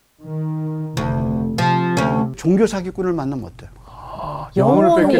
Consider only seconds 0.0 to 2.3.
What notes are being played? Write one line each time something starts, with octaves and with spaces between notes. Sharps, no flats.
D#3
F1 D2
C3 F3
D2 C#4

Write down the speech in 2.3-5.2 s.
종교 사기꾼을 만나면 어때요? 영혼을 뺏기는